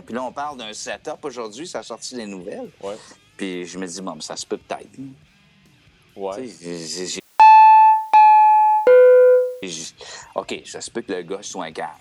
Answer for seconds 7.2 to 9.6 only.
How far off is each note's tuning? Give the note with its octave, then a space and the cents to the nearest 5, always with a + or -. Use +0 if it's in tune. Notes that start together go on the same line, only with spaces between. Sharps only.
A5 -15
A5 -45
B4 +25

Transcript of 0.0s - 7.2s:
Puis là, on parle d'un setup aujourd'hui, ça a sorti les nouvelles. Ouais. Puis je me dis, bon, ça se peut peut-être. hein. Ouais.